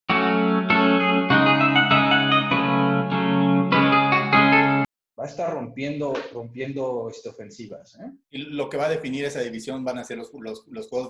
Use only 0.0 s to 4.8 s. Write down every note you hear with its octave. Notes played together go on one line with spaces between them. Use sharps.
F#3 A3 C#4 F#4
F#3 A3 C#4 A4
G#4
C#3 G#3 D#4 F#4
G#4
E5
F#5
C#3 G#3 D#4 E5
F#5
D#5
C#3 F#3 A3 C#4 B4
C#3 F#3 A3 C#4
C#3 G#3 C#4 B4
G#4
F#4
C#3 G#3 C#4 G#4
A4